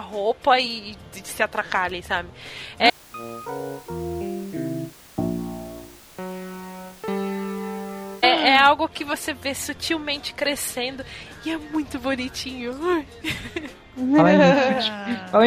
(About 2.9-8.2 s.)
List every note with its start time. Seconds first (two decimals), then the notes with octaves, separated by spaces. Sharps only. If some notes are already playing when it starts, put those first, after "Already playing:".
3.14 A#2 D#6
3.46 C#3 A#4 B4 F#5
3.88 E2 F4 A#4
4.21 G3
4.53 C3 D#3 E4
5.18 A#1
6.18 F#3
7.04 G3 A4